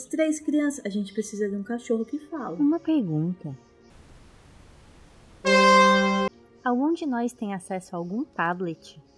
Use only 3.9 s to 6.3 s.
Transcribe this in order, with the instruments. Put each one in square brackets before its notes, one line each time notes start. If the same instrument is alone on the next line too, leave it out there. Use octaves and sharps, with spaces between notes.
[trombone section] G3 [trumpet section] C5